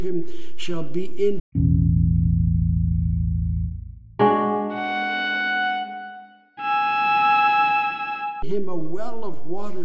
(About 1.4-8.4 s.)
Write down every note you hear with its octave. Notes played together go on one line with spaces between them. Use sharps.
E1 A1 C#4
G#3 D4 F#4
F#5
G#5 E6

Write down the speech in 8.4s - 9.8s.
him a well of water